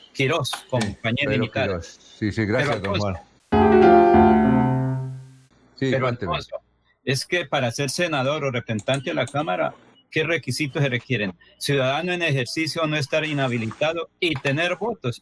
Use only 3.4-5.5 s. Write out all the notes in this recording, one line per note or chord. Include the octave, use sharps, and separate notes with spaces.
D2 G#4
G4
F#4
F3 F4 G4
D2
C3